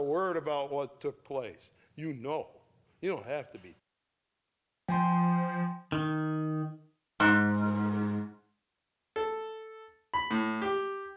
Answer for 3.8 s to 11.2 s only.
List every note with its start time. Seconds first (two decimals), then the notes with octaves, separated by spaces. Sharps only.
4.88 F3 G5 G#5 C6
5.92 D#3
7.20 G#2
9.16 A4
10.14 B5
10.31 A2
10.62 G4